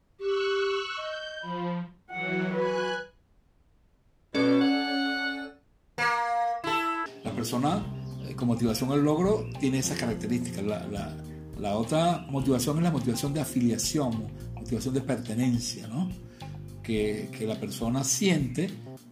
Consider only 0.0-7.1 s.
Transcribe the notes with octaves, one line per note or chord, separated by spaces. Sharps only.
G4 C#6 E6 F#6
D#5 G6
F3 B5
E3 F#3 F#5
F#4 B4 G#5 F#6
B2 C#4 A4 D5
F#5
A#3
E4 A4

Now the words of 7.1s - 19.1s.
la persona eh, con motivación al logro tiene esa característica. La, otra motivación es la motivación de afiliación, motivación de pertenencia, ¿no? que, la persona siente